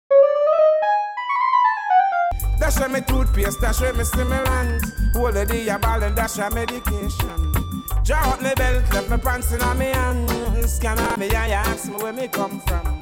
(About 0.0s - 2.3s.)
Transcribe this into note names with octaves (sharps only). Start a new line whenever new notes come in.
C#5
D5
D5
D#5
E5
D#5
G#5
B5
C#6
B5
C6
B5
A5
G#5
F#5
G5
F5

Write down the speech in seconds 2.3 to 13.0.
Dash me toothpaste, dash me stimulant. Hold the day a ball and dash a medication. Draw up me belt, left me pants in a me hand. Scan up me eye, ask me where me come from.